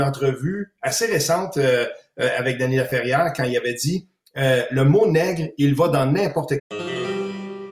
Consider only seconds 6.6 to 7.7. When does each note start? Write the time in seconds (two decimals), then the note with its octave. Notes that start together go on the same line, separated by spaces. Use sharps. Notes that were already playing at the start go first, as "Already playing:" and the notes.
6.71 G#2
6.79 F3
6.87 C3
6.96 B2
7.04 G3